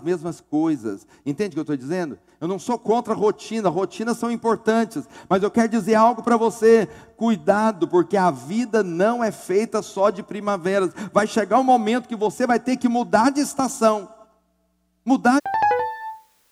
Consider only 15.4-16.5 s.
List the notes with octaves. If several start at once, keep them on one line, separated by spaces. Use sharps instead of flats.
G5
A5
G#5
B4
A5